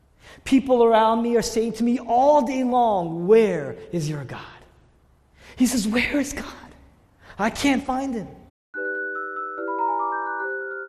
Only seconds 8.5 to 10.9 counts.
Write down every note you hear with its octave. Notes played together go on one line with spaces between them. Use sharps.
D#4 G4 B4 D5 F#6
F#6
F#6
E6
E6
E4 G4 B4 D5 F6
B5
A#5
G#5
D6
G6
F#6
G4 C5 F#6
F#6
F6
F6